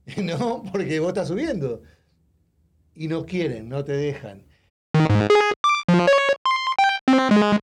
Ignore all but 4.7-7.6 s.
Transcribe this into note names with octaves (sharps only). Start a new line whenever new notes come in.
D#3
G#2
G#4
D6
F3
C#5
C6
G5
C4
G#3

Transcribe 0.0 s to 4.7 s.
¿no? Porque vos estás subiendo. Y no quieren, no te dejan.